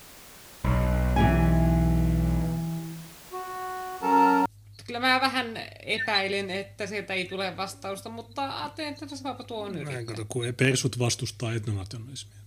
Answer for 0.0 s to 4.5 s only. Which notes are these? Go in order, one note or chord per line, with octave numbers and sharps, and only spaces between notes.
B1
E3 G4 G#5
F#4
F#3 C#4 A4 A#4 A5 A#5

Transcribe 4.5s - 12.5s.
kyllä mä vähän epäilen, että sieltä ei tule vastausta, mutta ajattelin, että tasapapa tuo on Mä en kato, kun persut vastustaa etnonationalismia.